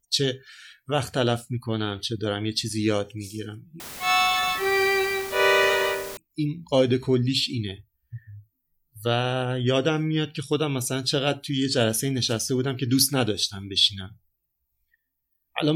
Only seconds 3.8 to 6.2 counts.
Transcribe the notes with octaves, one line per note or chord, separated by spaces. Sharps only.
F#5 C#6 E6 A6
G4 G5
G4 A#4 B4 D5 D#5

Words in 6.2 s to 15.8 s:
این قاعده کلیش اینه. و یادم میاد که خودم مثلا چقدر توی یه جلسه نشسته بودم که دوست نداشتم بشینم. الان